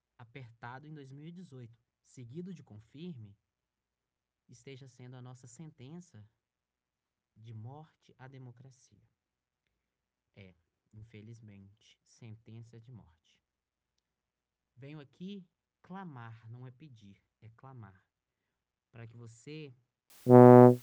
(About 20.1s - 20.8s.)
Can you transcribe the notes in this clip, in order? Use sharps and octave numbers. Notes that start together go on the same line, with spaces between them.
B2